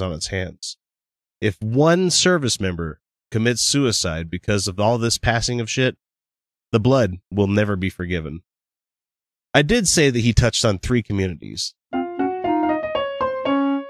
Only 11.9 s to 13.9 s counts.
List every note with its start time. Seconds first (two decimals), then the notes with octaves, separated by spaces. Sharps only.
11.93 C4 F4 F5
12.19 C#4 F#4 F#5
12.44 D#4 F4 F5
12.63 F5
12.69 D#5
12.83 D#5
12.95 C#5
13.21 C5 C6
13.45 C#4 C#5 C#6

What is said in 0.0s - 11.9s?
on its hands. If one service member commits suicide because of all this passing of shit, the blood will never be forgiven. I did say that he touched on three communities,